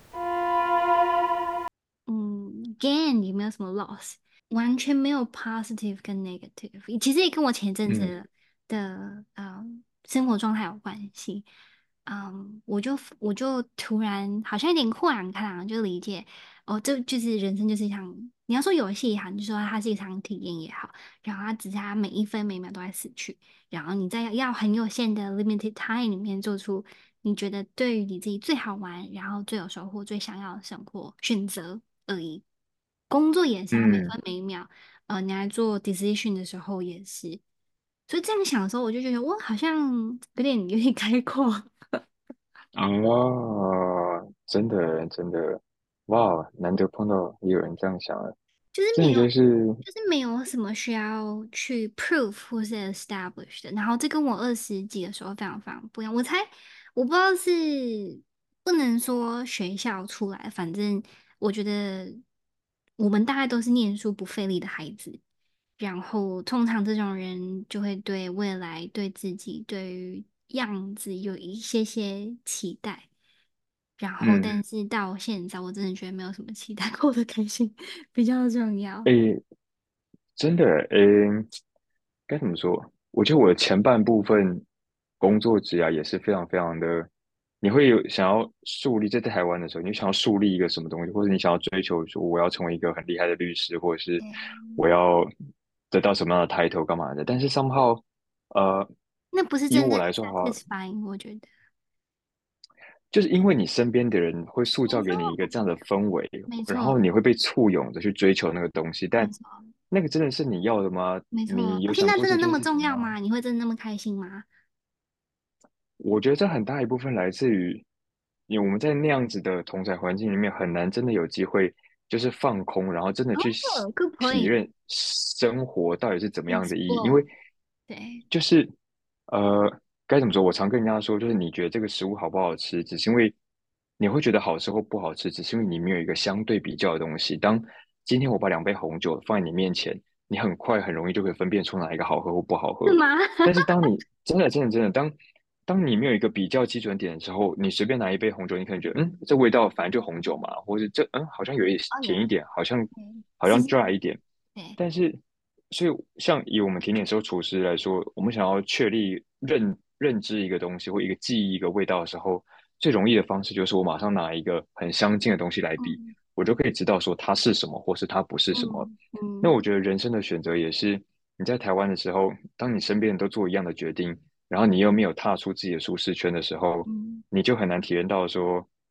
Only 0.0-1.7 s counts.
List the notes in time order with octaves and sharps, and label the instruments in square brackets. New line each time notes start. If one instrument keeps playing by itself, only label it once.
[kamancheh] F4 B5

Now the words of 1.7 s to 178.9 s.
嗯 gain，也没有什么 loss。完全没有 positive 跟 negative，其实也跟我前阵子 的、嗯呃、生活状态有关系。嗯，我就我就突然好像有点豁然开朗，就理解哦，这就是人生就是一场，你要说游戏也好，你就说它是一场体验也好，然后它只是它每一分每秒都在死去，然后你在要很有限的 limited time 里面做出 你觉得对于你自己最好玩，然后最有收获、最想要的生活选择而已。工作也是，每分每秒，嗯、呃，你来做 decision 的时候也是，所以这样想的时候，我就觉得我好像有点有点开阔。哦，真的真的，哇，难得碰到有人这样想的，就是没有，就是就是没有什么需要去 prove 或是 establish 的。然后这跟我二十几的时候非常非常不一样。我猜，我不知道是不能说学校出来，反正我觉得。我们大概都是念书不费力的孩子，然后通常这种人就会对未来、对自己、对于样子有一些些期待，然后但是到现在，我真的觉得没有什么期待，过得开心比较重要。诶、欸，真的诶，该怎么说？我觉得我的前半部分工作职涯也是非常非常的。你会有想要树立，在台湾的时候，你想要树立一个什么东西，或者你想要追求说我要成为一个很厉害的律师，或者是我要 得到什么样的 title 干嘛的？但是 somehow，呃，那不是真的。以我来说哈，fine，我觉得，就是因为你身边的人会塑造给你一个这样的氛围，然后你会被簇拥着去追求那个东西，但那个真的是你要的吗？没错，你现在真的那么重要吗？你会真的那么开心吗？我觉得这很大一部分来自于，因为我们在那样子的同侪环境里面，很难真的有机会就是放空，然后真的去体验生活到底是怎么样的意义。因为，对，就是呃，该怎么说？我常跟人家说，就是你觉得这个食物好不好吃，只是因为你会觉得好吃或不好吃，只是因为你没有一个相对比较的东西。当今天我把两杯红酒放在你面前，你很快很容易就可以分辨出哪一个好喝或不好喝。是吗？但是当你真的真的真的当当你没有一个比较基准点的时候，你随便拿一杯红酒，你可能觉得嗯，这味道反正就红酒嘛，或者这嗯好像有一点甜一点，好像 好像 dry 一点。对。但是，所以像以我们甜点师厨师来说，我们想要确立认认知一个东西或一个记忆一个味道的时候，最容易的方式就是我马上拿一个很相近的东西来比，嗯、我就可以知道说它是什么，或是它不是什么。嗯。那我觉得人生的选择也是，你在台湾的时候，当你身边人都做一样的决定，然后你又没有踏出自己的舒适圈的时候，嗯、你就很难体验到说，